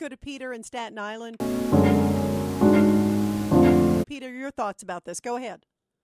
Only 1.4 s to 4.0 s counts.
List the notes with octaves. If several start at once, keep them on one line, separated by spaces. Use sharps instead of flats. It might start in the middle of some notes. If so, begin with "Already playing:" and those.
Already playing: B2 A3 C#4
F#2 D3 G#3 C#4
G#2 G#3 D4 F#4
F2 D3 F3 A3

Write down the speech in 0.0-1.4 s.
go to Peter in Staten Island.